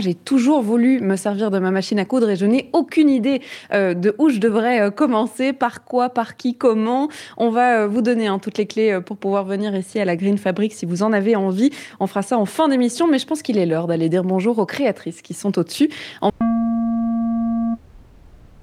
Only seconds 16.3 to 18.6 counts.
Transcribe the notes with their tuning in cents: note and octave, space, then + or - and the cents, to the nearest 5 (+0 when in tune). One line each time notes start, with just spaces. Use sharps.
A#3 -25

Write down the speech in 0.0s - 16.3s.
j'ai toujours voulu me servir de ma machine à coudre et je n'ai aucune idée euh, de où je devrais euh, commencer, par quoi, par qui, comment. On va euh, vous donner hein, toutes les clés pour pouvoir venir ici à la Green Fabric si vous en avez envie. On fera ça en fin d'émission, mais je pense qu'il est l'heure d'aller dire bonjour aux créatrices qui sont au-dessus. On